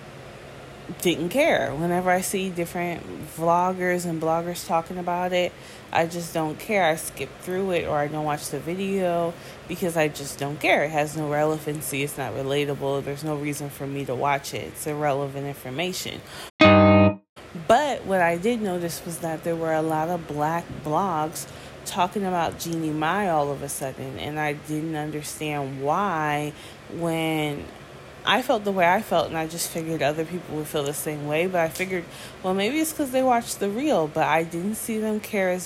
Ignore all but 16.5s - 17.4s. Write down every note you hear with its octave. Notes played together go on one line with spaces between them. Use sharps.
G2 D#4